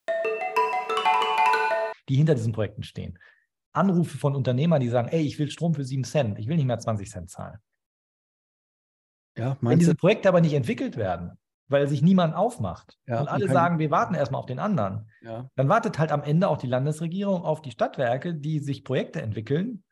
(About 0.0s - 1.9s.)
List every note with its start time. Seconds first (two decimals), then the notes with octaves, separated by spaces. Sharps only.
0.08 E5
0.25 A4
0.41 F#5
0.56 A4 B5
0.73 F#5
0.89 A4 E6
0.97 C#6
1.05 F#5 A5
1.14 B5
1.21 A4 C#6
1.38 F#5 A5
1.46 B5
1.53 A4 F#6
1.71 E5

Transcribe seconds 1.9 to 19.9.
die hinter diesen Projekten stehen. Anrufe von Unternehmern, die sagen, ey, ich will Strom für sieben Cent, ich will nicht mehr 20 Cent zahlen. Ja, Wenn diese Projekte aber nicht entwickelt werden, weil sich niemand aufmacht. Ja, und alle sagen, wir warten erstmal auf den anderen. Ja. Dann wartet halt am Ende auch die Landesregierung auf die Stadtwerke, die sich Projekte entwickeln,